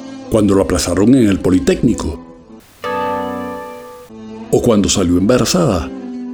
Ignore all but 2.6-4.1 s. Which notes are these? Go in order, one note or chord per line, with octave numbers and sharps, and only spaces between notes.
F#2 B3 A4 B4 D5 D#6 G#6